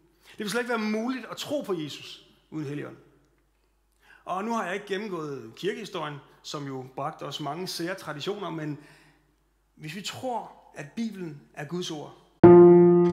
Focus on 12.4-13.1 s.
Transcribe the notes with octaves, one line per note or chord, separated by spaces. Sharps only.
F3